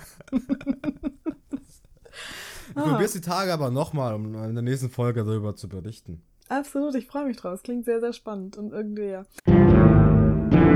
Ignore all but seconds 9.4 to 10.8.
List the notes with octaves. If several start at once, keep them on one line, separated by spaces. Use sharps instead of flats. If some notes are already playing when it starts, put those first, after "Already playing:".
C2 G2 F3
G#1 D#2 A2
D#1 F2 D3 E3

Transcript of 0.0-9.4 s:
ich ah. probiere es die Tage aber nochmal, um in der nächsten Folge darüber zu berichten. Absolut, ich freue mich drauf. Es klingt sehr, sehr spannend und irgendwie, ja.